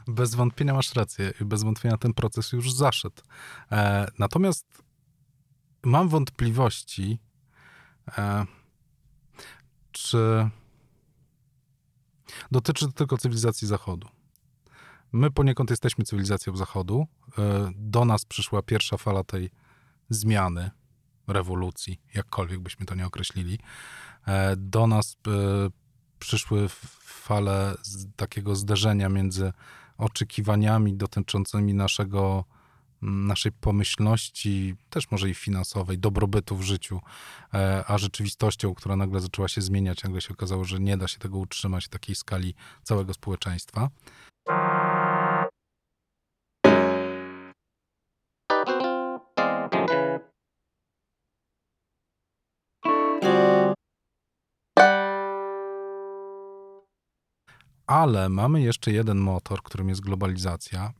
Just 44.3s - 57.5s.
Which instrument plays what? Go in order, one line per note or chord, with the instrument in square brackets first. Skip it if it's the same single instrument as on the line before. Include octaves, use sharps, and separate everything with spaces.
[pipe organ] D#3 F3 F#3 F4
[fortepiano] F#2 F#3 G#3 C#4
[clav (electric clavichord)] D#4 G4 B4 D5
B3 C4 F#4 C5
C4 F4
E2 G#3 C4 D5 D#5 F5
F#2 A2 C3 D#3 F3 G#3
C#3 E3 B4
[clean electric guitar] D4 E4 [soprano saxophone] A4 [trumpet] C#6
[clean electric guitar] D2 G3 [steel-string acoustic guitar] F3 G#4 D5 [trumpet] C4 [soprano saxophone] F#4
[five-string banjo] G3 F#5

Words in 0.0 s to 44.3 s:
Bez wątpienia masz rację, bez wątpienia ten proces już zaszedł. E, natomiast mam wątpliwości, e, czy dotyczy to tylko cywilizacji Zachodu. My poniekąd jesteśmy cywilizacją Zachodu. E, do nas przyszła pierwsza fala tej zmiany, rewolucji, jakkolwiek byśmy to nie określili. E, do nas przyszły fale takiego zderzenia między oczekiwaniami dotyczącymi naszego naszej pomyślności, też może i finansowej, dobrobytu w życiu, e, a rzeczywistością, która nagle zaczęła się zmieniać, nagle się okazało, że nie da się tego utrzymać w takiej skali całego społeczeństwa.